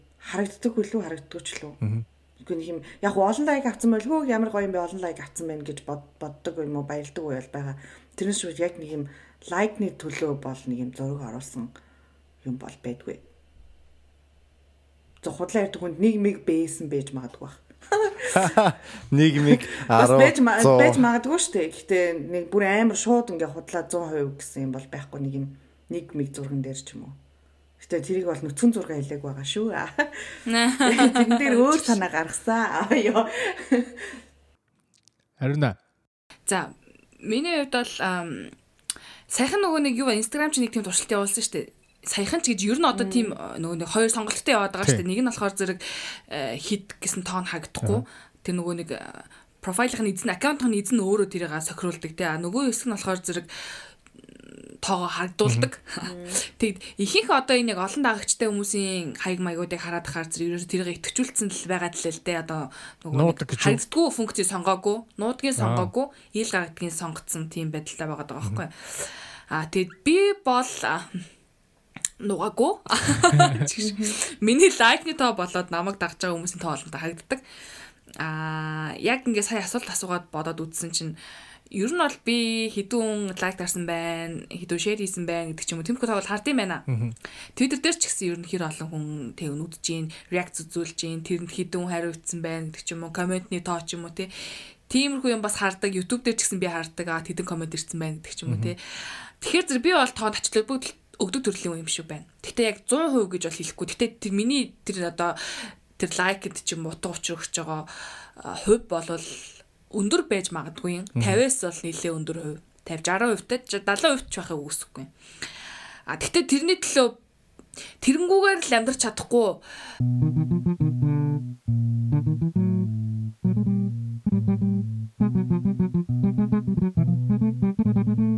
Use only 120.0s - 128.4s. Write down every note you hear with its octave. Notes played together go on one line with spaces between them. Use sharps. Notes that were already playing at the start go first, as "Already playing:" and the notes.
Already playing: B2
D#3
D#3
F3
F3
B2 D#3
D3
A#2
D3
D#3
E3
A2 F#3
A#2 F#3
G#3
G3
G#3
A2 G3
G3
G3
B2 G#3
F#3
F3
G3
F#3
F3
B2
G3
G#3
G#3
G3
F3
F#3
B2 E3
F3
G#3
A3
G3
A3
A#2 G#3
G3
G#3
A3